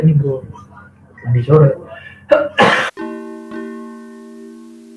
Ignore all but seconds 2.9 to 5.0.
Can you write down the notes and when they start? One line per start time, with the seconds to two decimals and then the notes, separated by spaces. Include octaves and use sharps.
2.97 A#3 E4 G4
3.51 A#3 E4 G4